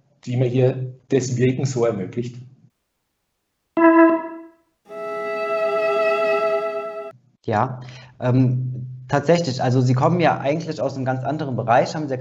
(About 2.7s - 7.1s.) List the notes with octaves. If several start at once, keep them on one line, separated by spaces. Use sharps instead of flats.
E4
G#4 E5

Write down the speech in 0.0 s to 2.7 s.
die mir hier das Wirken so ermöglicht.